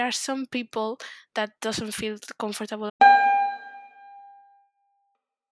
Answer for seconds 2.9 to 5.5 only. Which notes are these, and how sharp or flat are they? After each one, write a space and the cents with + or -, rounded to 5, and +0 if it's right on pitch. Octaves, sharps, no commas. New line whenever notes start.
G5 +35